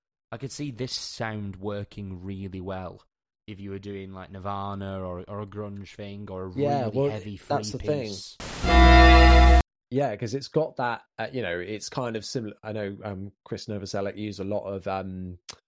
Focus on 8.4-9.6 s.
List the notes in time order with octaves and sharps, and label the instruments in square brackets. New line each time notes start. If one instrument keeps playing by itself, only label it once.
[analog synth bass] B1 [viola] E3 F5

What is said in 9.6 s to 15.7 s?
Yeah, because it's got that. Uh, you know, it's kind of similar. I know um, Chris Novoselic used a lot of um,